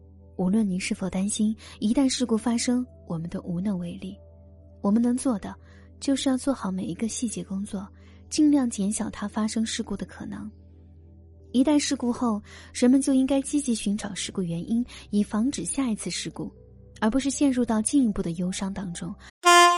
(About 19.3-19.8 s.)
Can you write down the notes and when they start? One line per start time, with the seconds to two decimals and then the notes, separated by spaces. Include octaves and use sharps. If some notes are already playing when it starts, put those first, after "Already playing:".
19.46 F4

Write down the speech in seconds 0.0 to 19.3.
无论你是否担心，一旦事故发生，我们都无能为力。我们能做的。就是要做好每一个细节工作，尽量减小它发生事故的可能。一旦事故后，人们就应该积极寻找事故原因，以防止下一次事故，而不是陷入到进一步的忧伤当中，